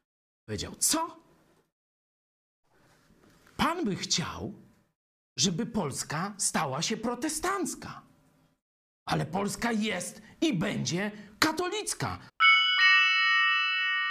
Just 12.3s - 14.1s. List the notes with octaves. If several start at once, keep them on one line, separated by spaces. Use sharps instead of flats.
E6 F#6 C#7 F#7
D6 A#6 C#7 E7 F#7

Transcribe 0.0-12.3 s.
powiedział: Co? Pan by chciał, żeby Polska stała się protestancka. Ale Polska jest i będzie katolicka.